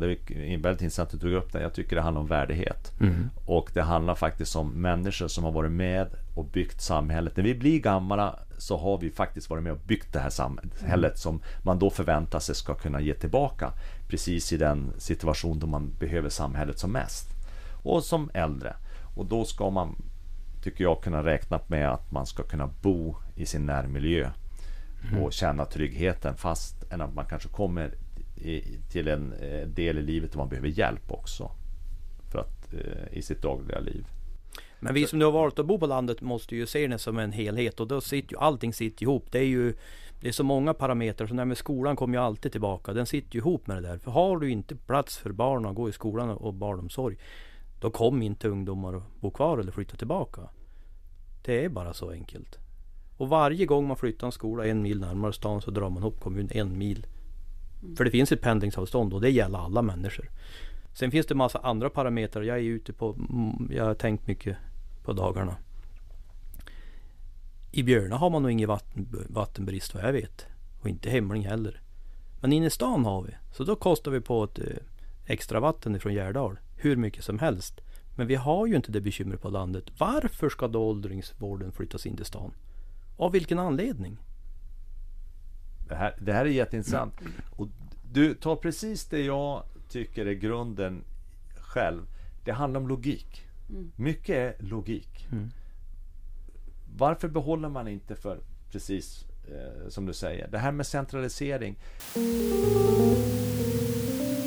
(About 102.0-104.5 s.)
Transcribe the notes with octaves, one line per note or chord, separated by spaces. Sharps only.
G3 A#3 A#4
A#1
G#4
A#1 G4
A2 G#4
E3 G4
A3 A4
A2 A#3 A#4
D2 B3 B4
G3
D#3
D2 A#3 A#4
C3
G3
G3 C4 C5
B2 D4 D5
C#4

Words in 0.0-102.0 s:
Det är väldigt intressant att du tog upp det. Jag tycker det handlar om värdighet. Mm. Och det handlar faktiskt om människor som har varit med och byggt samhället. När vi blir gamla så har vi faktiskt varit med och byggt det här samhället mm. som man då förväntar sig ska kunna ge tillbaka. Precis i den situation då man behöver samhället som mest. Och som äldre. Och då ska man, tycker jag, kunna räkna med att man ska kunna bo i sin närmiljö mm. och känna tryggheten fast än att man kanske kommer till en eh, del i livet där man behöver hjälp också för att, eh, i sitt dagliga liv. Men vi som nu har valt att bo på landet måste ju se det som en helhet och då sitter ju allting sitter ihop. Det är ju det är så många parametrar så det med skolan kommer ju alltid tillbaka. Den sitter ju ihop med det där. För har du inte plats för barn att gå i skolan och barnomsorg då kommer inte ungdomar att bo kvar eller flytta tillbaka. Det är bara så enkelt. Och varje gång man flyttar en skola en mil närmare stan så drar man ihop kommunen en mil. Mm. För det finns ett pendlingsavstånd och det gäller alla människor. Sen finns det massa andra parametrar. Jag är ute på, mm, jag har tänkt mycket på dagarna. I Björna har man nog ingen vatten, vattenbrist vad jag vet. Och inte Hemling heller. Men inne i stan har vi. Så då kostar vi på ett eh, extra vatten ifrån Gärdal. Hur mycket som helst. Men vi har ju inte det bekymret på landet. Varför ska då åldringsvården flyttas in till stan? Av vilken anledning? Det här, det här är jätteintressant. Och du tar precis det jag tycker är grunden själv. Det handlar om logik. Mm. Mycket är logik. Mm. Varför behåller man inte för, precis eh, som du säger, det här med centralisering.